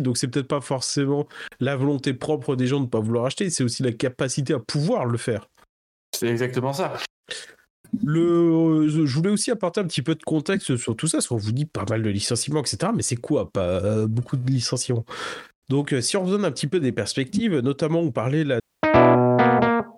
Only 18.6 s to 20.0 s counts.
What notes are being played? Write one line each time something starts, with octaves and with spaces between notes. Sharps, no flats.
D#4
B2 D4 E4
A#3 B3
A#3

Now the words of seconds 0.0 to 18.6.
Donc c'est peut-être pas forcément la volonté propre des gens de ne pas vouloir acheter, c'est aussi la capacité à pouvoir le faire. C'est exactement ça. Le, je voulais aussi apporter un petit peu de contexte sur tout ça, parce qu'on vous dit pas mal de licenciements, etc. Mais c'est quoi? Pas euh, beaucoup de licenciements. Donc, euh, si on vous donne un petit peu des perspectives, notamment on parlait là